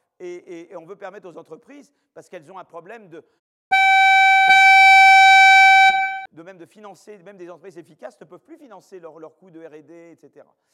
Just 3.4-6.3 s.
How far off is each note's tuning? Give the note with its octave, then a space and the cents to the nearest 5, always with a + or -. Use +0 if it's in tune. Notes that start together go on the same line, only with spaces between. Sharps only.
G5 -30
G5 -30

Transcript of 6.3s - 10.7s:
même de financer, même des entreprises efficaces ne peuvent plus financer leurs leur coûts de RD, etc.